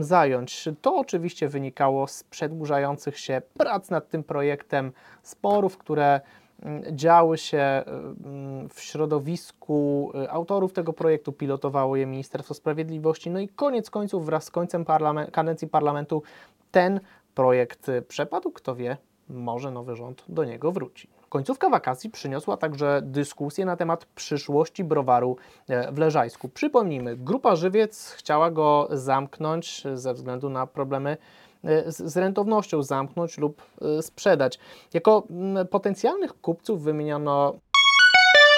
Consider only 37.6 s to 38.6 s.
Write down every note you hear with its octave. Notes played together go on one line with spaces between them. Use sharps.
C#6
F#6
F#5
D5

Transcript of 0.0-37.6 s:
zająć. To oczywiście wynikało z przedłużających się prac nad tym projektem, sporów, które mm, działy się mm, w środowisku e, autorów tego projektu, pilotowało je Ministerstwo Sprawiedliwości. No i koniec końców, wraz z końcem parlament, kadencji parlamentu, ten projekt przepadł. Kto wie, może nowy rząd do niego wróci. Końcówka wakacji przyniosła także dyskusję na temat przyszłości browaru e, w Leżajsku. Przypomnijmy, grupa Żywiec chciała go zamknąć ze względu na problemy e, z rentownością zamknąć lub e, sprzedać. Jako potencjalnych kupców wymieniono